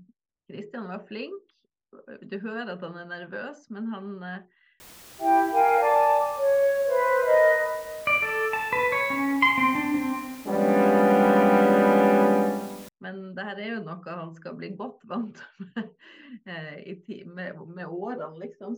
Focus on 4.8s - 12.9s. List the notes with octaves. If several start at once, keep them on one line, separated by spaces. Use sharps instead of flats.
E4 G4 E5 G5
A#4 F5 G5 G#5
D5 G#5 A5 D6
C#5
B4 C5 E5
A#4 B4 D#5
D5
A4
A5
B4
C#5
C#4
C6
C4
D4
C4
F3 G3 G#3 B3 C#4 D4